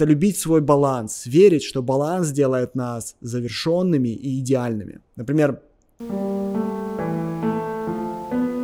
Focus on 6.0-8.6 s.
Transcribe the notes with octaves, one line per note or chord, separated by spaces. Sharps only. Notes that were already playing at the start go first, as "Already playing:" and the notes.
Already playing: A#3
G3
A3
E3
A3
F3
B3